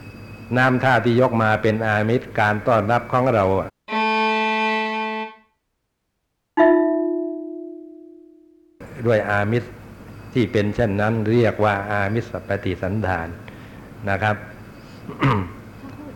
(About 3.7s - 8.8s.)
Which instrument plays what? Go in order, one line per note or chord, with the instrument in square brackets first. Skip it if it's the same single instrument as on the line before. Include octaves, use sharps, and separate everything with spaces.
[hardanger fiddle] A3
[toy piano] D#4 F4 E5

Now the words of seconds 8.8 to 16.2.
ด้วยอามิสที่เป็นเช่นนั้นเรียกว่าอามิสปฏิสันฐานนะครับ